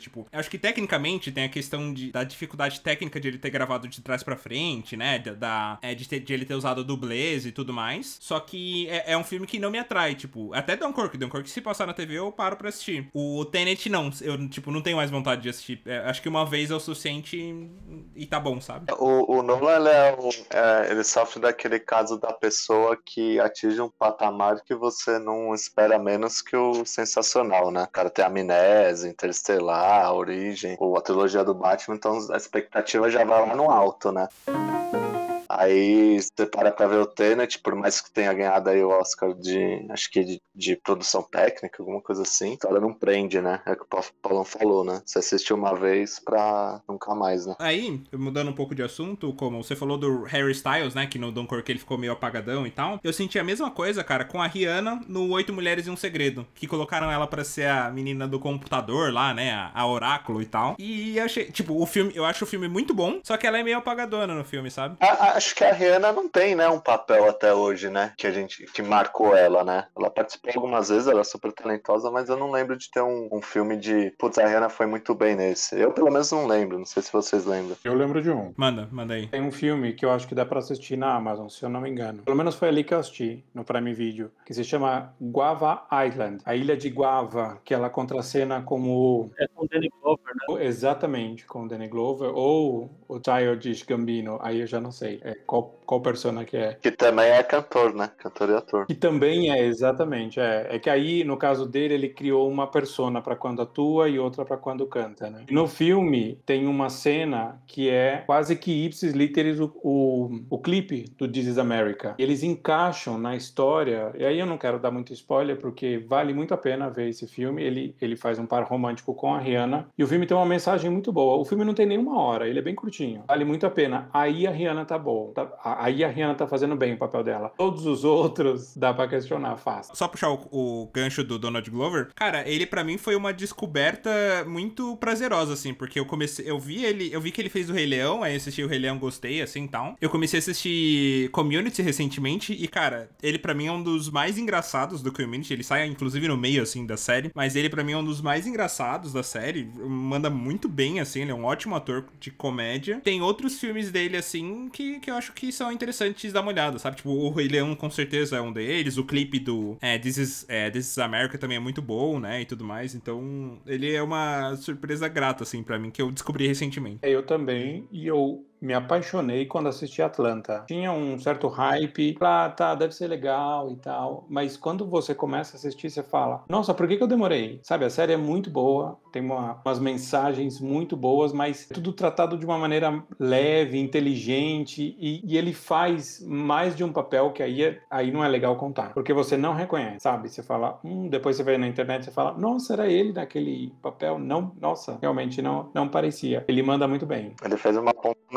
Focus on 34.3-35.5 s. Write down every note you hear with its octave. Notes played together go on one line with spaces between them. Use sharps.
C#4
C#3 G#3 D#4
D#4
F4
A#2 G#3 A#4
G#4
F4
F4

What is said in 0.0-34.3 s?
Tipo, acho que tecnicamente tem a questão de, da dificuldade técnica de ele ter gravado de trás pra frente, né? Da, é, de, ter- de ele ter usado dublês e tudo mais. Só que é, é um filme que não me atrai. Tipo, até Dunkirk. Dunkirk, se passar na TV, eu paro pra assistir. O Tenet, não. Eu, tipo, não tenho mais vontade de assistir. É, acho que uma vez é o suficiente e, tá bom, sabe? O, o Nolan, ele, é o- é, ele sofre daquele caso da pessoa que atinge um patamar que você não espera menos que o sensacional, né? O cara tem amnésia, Interestelar, a Origem, ou a trilogia do Batman, então a expectativa já vai lá no alto, né?